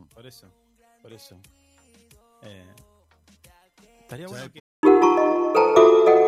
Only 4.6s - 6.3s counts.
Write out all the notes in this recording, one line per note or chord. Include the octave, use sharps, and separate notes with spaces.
D#4 F4 G4 A#4 F#5
F4 A5 A#5 C#6
D#5
A4 B4 C5 G5 A5 A#5
F4 F#4 A4 E5 D6
A4 D#5 F#5 G5